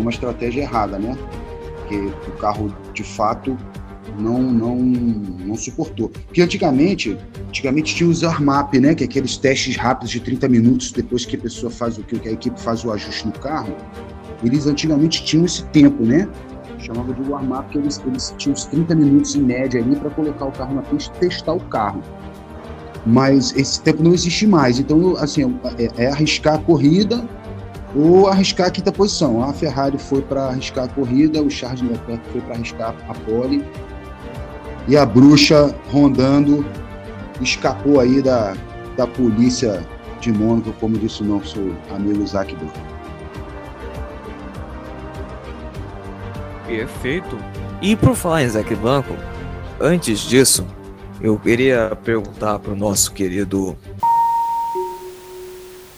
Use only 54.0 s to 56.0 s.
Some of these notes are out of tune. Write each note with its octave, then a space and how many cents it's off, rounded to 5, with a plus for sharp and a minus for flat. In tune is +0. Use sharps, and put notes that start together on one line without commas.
A#5 -10
F#4 -15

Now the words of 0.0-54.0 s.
uma estratégia errada, né? Porque o carro, de fato, não, não, não suportou. Porque antigamente, antigamente tinha os armap, né? Que é aqueles testes rápidos de 30 minutos depois que a pessoa faz o que a equipe faz o ajuste no carro. Eles antigamente tinham esse tempo, né? Chamava de warm-up, porque eles, eles tinham uns 30 minutos em média ali para colocar o carro na pista e testar o carro. Mas esse tempo não existe mais. Então, assim, é, é arriscar a corrida ou arriscar a quinta posição. A Ferrari foi para arriscar a corrida, o Charles Leclerc foi para arriscar a pole e a bruxa rondando escapou aí da, da polícia de Mônaco, como disse o nosso amigo Isaac Branco. Perfeito. E por falar em Isaac Blanco, antes disso, eu queria perguntar para o nosso querido